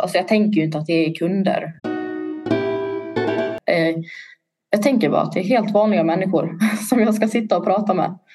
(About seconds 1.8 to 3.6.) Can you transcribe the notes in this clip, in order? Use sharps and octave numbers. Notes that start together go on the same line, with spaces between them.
D#4 F#4
F#4
E4 G4
F#4 A4
E4 G4
E4 G4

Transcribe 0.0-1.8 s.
Alltså, jag tänker ju inte att det är kunder.